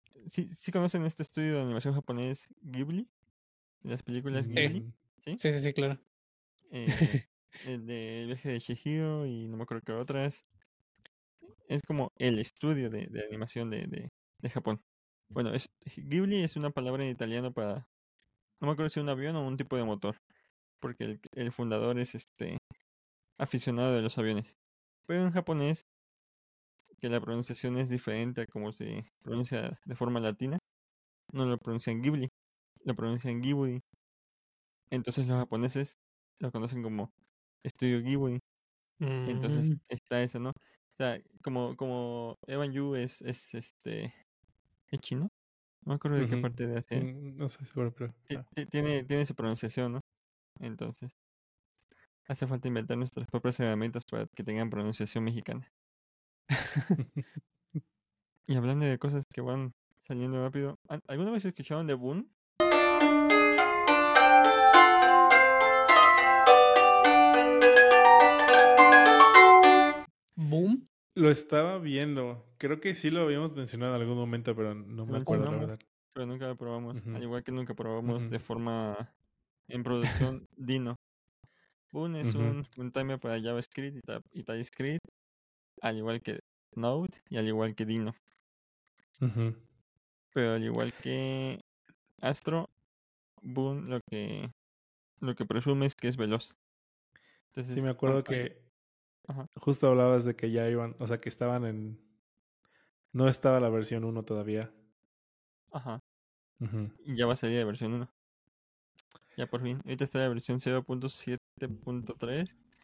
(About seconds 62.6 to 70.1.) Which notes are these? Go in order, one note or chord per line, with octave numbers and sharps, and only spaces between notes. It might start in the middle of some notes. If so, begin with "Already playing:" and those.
Already playing: F4 D#5
D4
D4
G#4
F4
D4
C4 G5
A4
F4 F#5
C4
C4 F5
A4
F4 E5
D#5
E5
C4
B3 D5
G4
D4 F#5
B3
B3 G#5
G#5
G4 A5
A#5
D4 B5
A5
B3
G5
G#5
D4 C6
G#5
A4 G5
C#6
F#4 C6
D4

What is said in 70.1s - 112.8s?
Boom. Lo estaba viendo. Creo que sí lo habíamos mencionado en algún momento, pero no me acuerdo la mencionamos. verdad. Pero nunca lo probamos. Al igual que nunca probamos de forma en producción Dino. Boon es Ujú. un, un timer para JavaScript y, TypeScript, al igual que Node y al igual que Dino. Pero al igual que Astro, Boon lo que lo que presume es que es veloz. Entonces, Sí, me acuerdo que Ajá. justo hablabas de que ya iban, o sea, que estaban en... No estaba la versión 1 todavía. Ajá. Y ya va a salir la versión 1. Ya por fin. Ahorita está la versión 0.7.3.